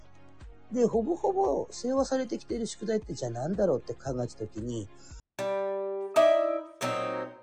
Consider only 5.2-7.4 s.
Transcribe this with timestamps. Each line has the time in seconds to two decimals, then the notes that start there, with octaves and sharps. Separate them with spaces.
5.39 G3
6.16 D#4 E4 D5 E5
6.81 A#2 F#3 C4 D#4